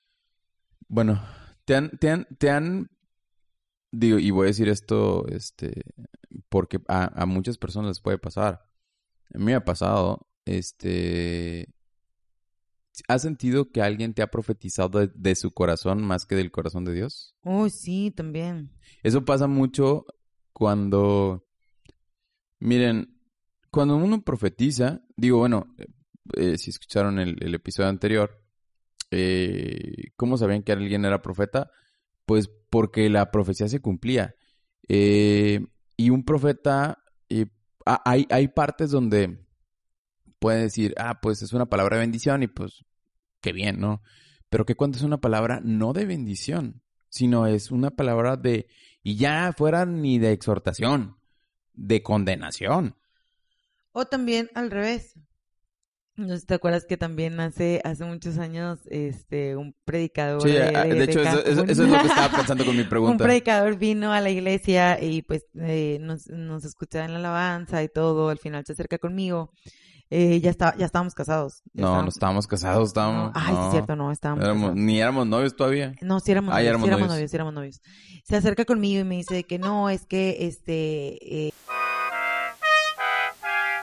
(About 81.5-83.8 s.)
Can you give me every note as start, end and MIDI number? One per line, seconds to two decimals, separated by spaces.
81.69 82.07 57
81.69 82.07 66
81.69 82.07 71
81.69 82.07 72
81.69 82.07 75
81.69 82.07 87
82.11 82.47 58
82.11 82.47 63
82.11 82.47 72
82.11 82.47 76
82.11 82.47 77
82.64 82.90 75
82.99 83.27 68
82.99 83.27 71
82.99 83.27 75
82.99 83.27 76
82.99 83.27 78
82.99 83.27 79
83.44 83.79 67
83.44 83.79 77
83.44 83.79 80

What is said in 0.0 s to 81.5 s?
Bueno, te han... Te han... Te han digo, y voy a decir esto, este... Porque a, a muchas personas les puede pasar. Me ha pasado, este... ¿Has sentido que alguien te ha profetizado de, de su corazón más que del corazón de Dios? Oh, sí, también. Eso pasa mucho cuando, miren, cuando uno profetiza, digo, bueno, eh, si escucharon el, el episodio anterior, eh, ¿cómo sabían que alguien era profeta? Pues porque la profecía se cumplía. Eh, y un profeta, hay, hay partes donde puede decir, ah, pues es una palabra de bendición y pues, qué bien, ¿no? Pero que cuando es una palabra no de bendición, sino es una palabra de, y ya fuera ni de exhortación, de condenación. O también al revés. No sé si te acuerdas que también hace, hace muchos años, este, un predicador Sí, de, de- de hecho, de eso, eso- Cancún. eso es lo que estaba pensando con mi un pregunta. predicador vino a la iglesia y pues eh, nos, nos escuchaba en la alabanza y todo, al final se acerca conmigo. Eh, ya está, ya estábamos casados. ya No, no estábamos casados, estábamos... no, Ay, no, es cierto, no, estábamos éramos- casados. ni éramos novios todavía. No, sí éramos Ah, novios, éramos sí éramos novios. novios, sí éramos novios. Se acerca conmigo y me dice que no, es que, este,